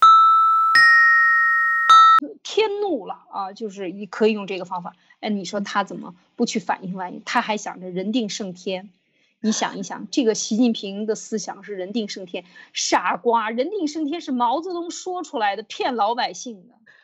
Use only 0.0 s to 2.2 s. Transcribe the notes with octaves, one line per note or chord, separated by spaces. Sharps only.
E6
A#6
E6